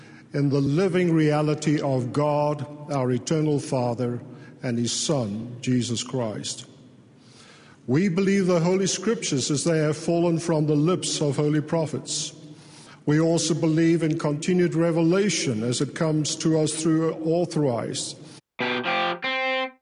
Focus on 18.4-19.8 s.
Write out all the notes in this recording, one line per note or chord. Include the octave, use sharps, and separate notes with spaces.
B2 G4
F3 G4
C4